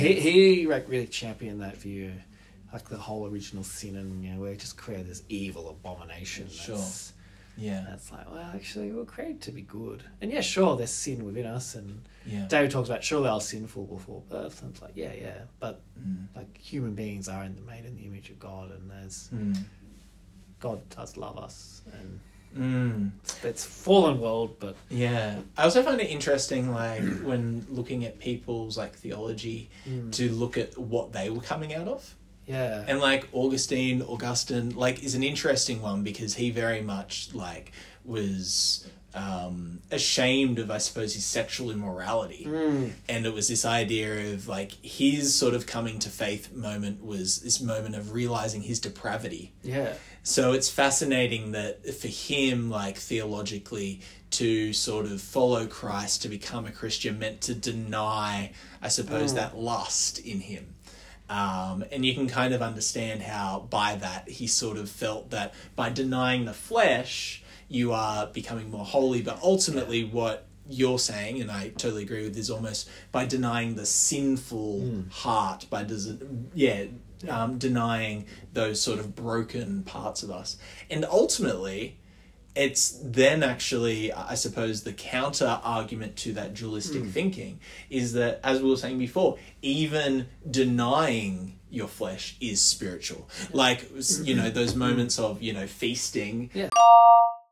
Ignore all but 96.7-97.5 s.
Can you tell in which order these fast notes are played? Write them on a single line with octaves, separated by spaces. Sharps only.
D6 F5 A#5